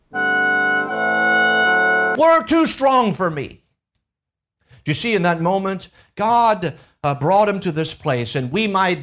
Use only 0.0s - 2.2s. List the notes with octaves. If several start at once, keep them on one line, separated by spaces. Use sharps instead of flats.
G2 D3 A3 C4 F#5
A2 E3 A3 C4 F#5
A2 F#3 A3 C4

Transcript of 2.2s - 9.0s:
were too strong for me. You see in that moment, God uh, brought him to this place, and we might,